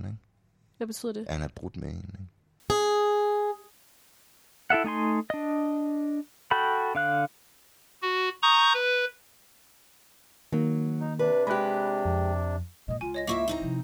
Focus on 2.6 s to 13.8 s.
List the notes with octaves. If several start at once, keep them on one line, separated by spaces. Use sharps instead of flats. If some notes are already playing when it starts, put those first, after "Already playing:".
G#4
E4 A4 E5 F#5
A3 D#4 G#5 C6
D4 D#5
F#4 A4 G5 B5
D3 F5 F#6
F#4
A#5 C#6 D#6 G6
B4
D#3 F#3 A#3
D#4
C3 D4 B4
G#3 G4 B5 F#6
F2
F#2 A#2 D#5
C#2 F4 G#5
C#5 D#5 A#6
A#3 E4 F4 E5 C#6 D6
C4 D#4 E4 A#5
C3 F3